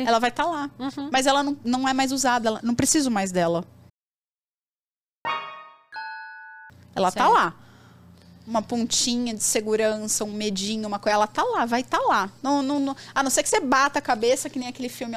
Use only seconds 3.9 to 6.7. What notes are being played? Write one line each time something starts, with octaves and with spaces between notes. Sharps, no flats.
A#5 C#6 D#6
A5 F#6 G#6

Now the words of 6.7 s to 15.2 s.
Ela tá certo. tá lá. Uma pontinha de segurança, um medinho, uma coisa, ela tá lá, vai tá lá. Não, não, não, a não ser que você bata a cabeça, que nem aquele filme